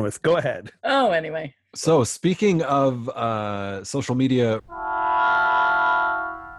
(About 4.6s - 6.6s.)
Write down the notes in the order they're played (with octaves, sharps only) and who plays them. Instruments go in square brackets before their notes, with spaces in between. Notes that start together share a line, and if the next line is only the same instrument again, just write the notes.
[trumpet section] E4 F#4 F5 A5 B5